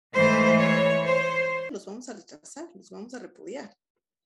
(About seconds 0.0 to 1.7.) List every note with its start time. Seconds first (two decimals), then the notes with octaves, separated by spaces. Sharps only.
0.14 G#2 E3 A3 C5
0.58 C#5
1.04 C5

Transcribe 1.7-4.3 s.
Los vamos a rechazar, los vamos a repudiar.